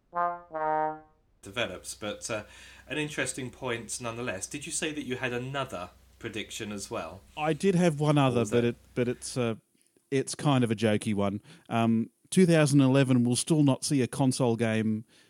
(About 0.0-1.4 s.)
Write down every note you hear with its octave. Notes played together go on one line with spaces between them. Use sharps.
F3
D#3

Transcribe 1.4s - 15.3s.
develops. But uh, an interesting point, nonetheless. Did you say that you had another prediction as well? I did have one other but it but it's uh, it's kind of a jokey one. Um, 2011 will still not see a console game